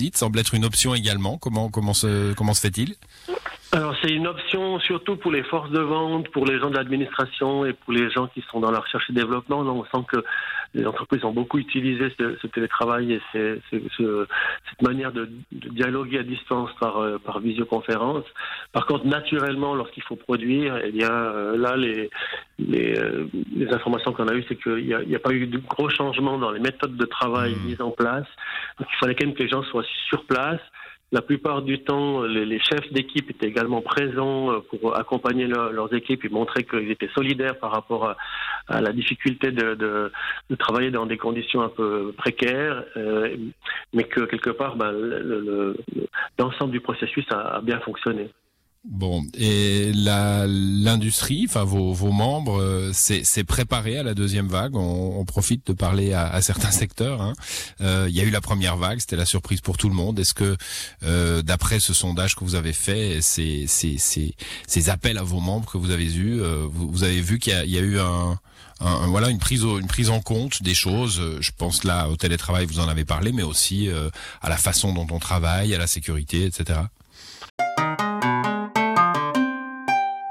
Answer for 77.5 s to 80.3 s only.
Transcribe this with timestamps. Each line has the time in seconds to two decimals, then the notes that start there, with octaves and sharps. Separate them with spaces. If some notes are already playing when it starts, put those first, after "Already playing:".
77.59 F5
77.77 D#3
77.99 G#3
78.22 B2
78.44 G#3
78.76 A3
78.96 F3
79.14 D3
79.35 C4
79.88 G5